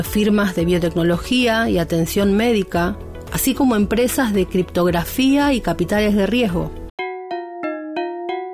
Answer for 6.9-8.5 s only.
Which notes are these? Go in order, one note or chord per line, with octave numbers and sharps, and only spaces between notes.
F#4 F#5
F4 F5
D#4 D#5
F4 F5
F#4 F#5